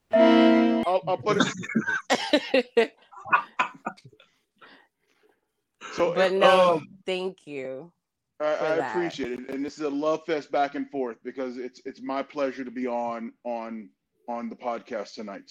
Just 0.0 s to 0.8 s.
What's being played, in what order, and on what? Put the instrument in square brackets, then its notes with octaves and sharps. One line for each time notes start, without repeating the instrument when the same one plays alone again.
[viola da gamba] A#3 C4 E4 [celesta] E5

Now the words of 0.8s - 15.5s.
I'll, I'll put it. So, but no, um, thank you. I, I appreciate it, and this is a love fest back and forth because it's it's my pleasure to be on on on the podcast tonight.